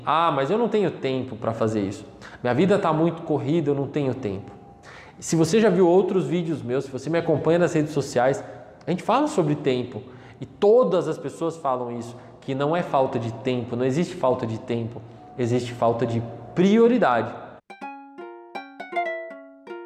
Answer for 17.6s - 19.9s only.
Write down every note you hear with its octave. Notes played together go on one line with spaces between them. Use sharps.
G5
C#4 G#5
F4 A#4
C#4 G5
F#5
F4 A#4 F5
E5
C#4
F4 A#4